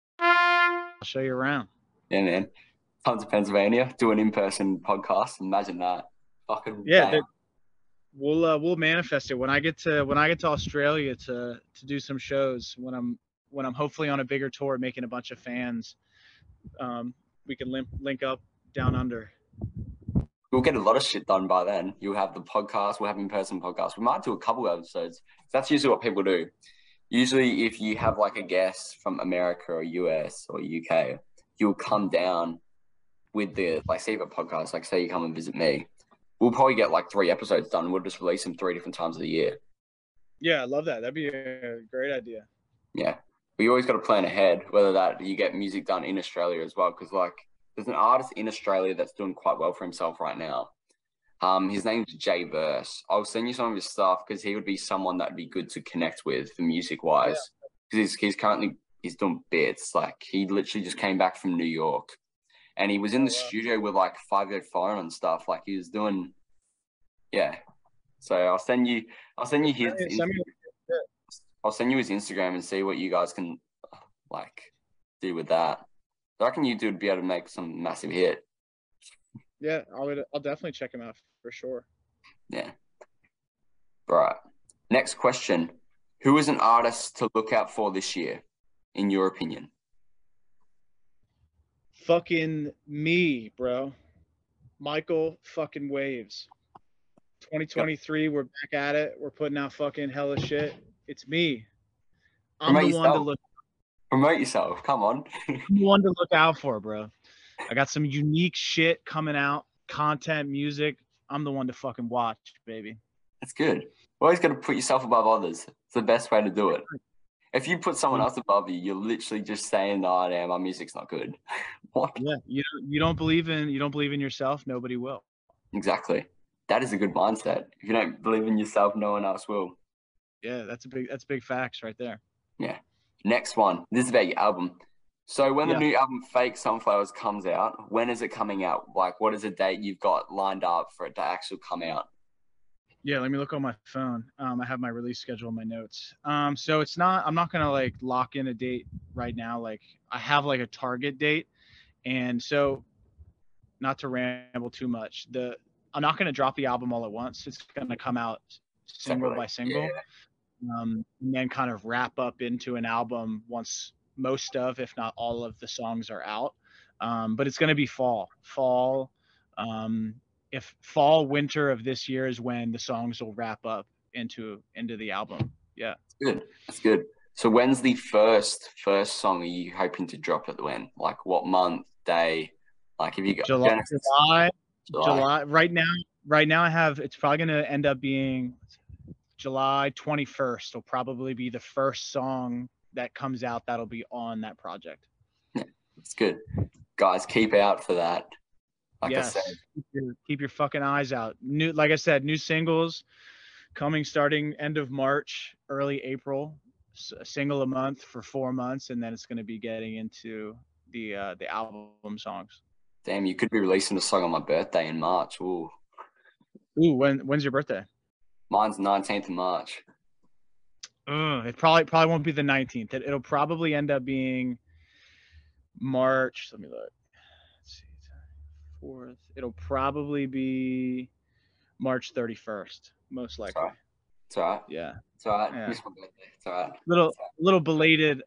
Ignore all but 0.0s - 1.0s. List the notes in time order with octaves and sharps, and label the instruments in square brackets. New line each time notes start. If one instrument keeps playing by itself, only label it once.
[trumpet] F4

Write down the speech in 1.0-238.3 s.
show you around. Yeah, man. Come to Pennsylvania, do an in person podcast. Imagine that. Fucking Yeah, we'll uh, we'll manifest it when I get to when I get to Australia to to do some shows when I'm when I'm hopefully on a bigger tour making a bunch of fans. Um, we can link link up down under. We'll get a lot of shit done by then. You'll have the podcast. We'll have in-person podcasts. We might do a couple of episodes. That's usually what people do. Usually, if you have like a guest from America or US or UK, you'll come down with the like say a podcast. Like say you come and visit me, we'll probably get like three episodes done. We'll just release them three different times of the year. Yeah, I love that. That'd be a great idea. Yeah, we always got to plan ahead. Whether that you get music done in Australia as well, because like there's an artist in Australia that's doing quite well for himself right now. Um, his name's Jay Verse. I'll send you some of his stuff because he would be someone that'd be good to connect with for music wise. Because he's, he's currently he's doing bits. Like he literally just came back from New York, and he was in the Oh, wow. studio with like Fivio Foreign and stuff. Like he was doing, yeah. So I'll send you. I'll send you his. Send I'll send you his Instagram and see what you guys can like do with that. I reckon you would be able to make some massive hit. Yeah, I would. I'll definitely check him out for sure. Yeah. Right. Next question. Who is an artist to look out for this year, in your opinion? Fucking me, bro. Michael fucking Waves. 2023, we're back at it. We're putting out fucking hella shit. It's me. I'm the one to yourself. look Promote yourself. Come on. One to look out for, bro. I got some unique shit coming out, content, music. I'm the one to fucking watch, baby. That's good. Always got to put yourself above others. It's the best way to do it. If you put someone else above you, you're literally just saying, "Oh, damn, my music's not good." what? Yeah, you don't, you don't believe in you don't believe in yourself, nobody will. Exactly. That is a good mindset. If you don't believe in yourself, no one else will. Yeah, that's a big that's big facts right there. Next one. This is about your album. So when Yeah. the new album Fake Sunflowers comes out, when is it coming out? Like what is the date you've got lined up for it to actually come out? Yeah, let me look on my phone. Um, I have my release schedule in my notes. Um, so it's not. I'm not gonna like lock in a date right now. Like I have like a target date, and so not to ramble too much. The I'm not gonna drop the album all at once. It's gonna come out single by single, Yeah. Um, and then kind of wrap up into an album once most of, if not all of the songs are out. Um, but it's gonna be fall, fall. Um, if fall winter of this year is when the songs will wrap up into into the album yeah Good. That's good. So when's the first first song are you hoping to drop at the when? Like what month, day? Like if you got july Genesis- July. july right now right now i have it's probably going to end up being july 21st will probably be the first song that comes out that'll be on that project It's good. Guys, keep out for that. Like yes I said. keep your, keep your fucking eyes out new like i said new singles coming starting end of march early april a single a month for four months and then it's going to be getting into the uh the album songs Damn, you could be releasing a song on my birthday in March. Ooh. Ooh, when when's your birthday Mine's 19th of March. Ugh, it probably probably won't be the 19th it, it'll probably end up being march let me look let's see fourth it'll probably be march 31st most likely Sorry. It's all right. yeah It's all right. Yeah. Miss my birthday. It's all right. little little belated